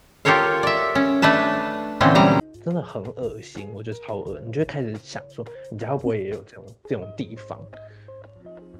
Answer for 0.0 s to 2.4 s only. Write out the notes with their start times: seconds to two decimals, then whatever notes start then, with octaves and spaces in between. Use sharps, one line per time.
0.25 F4 G4 A4 A#4 C#5 F5
0.63 D5 E5
0.95 C#4
1.22 A3 D4 B4 A5
2.01 A#2 D3 E3 C4 C#4
2.15 F#3 G3 A#5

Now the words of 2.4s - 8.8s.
真的很恶心。我觉得超恶，你就会开始想说，你家会不会也有这种这种地方？